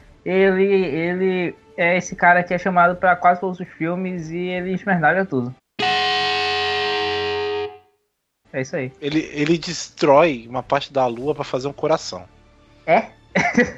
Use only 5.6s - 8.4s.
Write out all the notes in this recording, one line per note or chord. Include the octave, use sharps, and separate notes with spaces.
G#4 F#5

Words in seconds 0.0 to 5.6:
ele, ele é esse cara que é chamado pra quase todos os filmes e ele esmerdalha tudo.